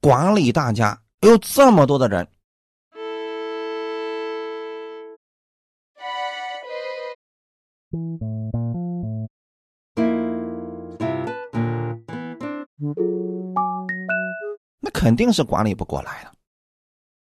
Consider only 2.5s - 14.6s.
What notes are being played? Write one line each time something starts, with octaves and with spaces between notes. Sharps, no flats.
E4 A4
D5 F#5 B5
B4 C5 D#5
E3
A2
A#2
F3
A2
F2 A#3 D#4 E4
G2 C3 E4 F4
B4 A5
D#2 A#2 D3
E3 B3
C4 D4
D3
F#3 F4 G#4 A4
G#5 D6
A#6
E5 F#6 E7
G#4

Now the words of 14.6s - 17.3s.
那肯定是管理不过来的。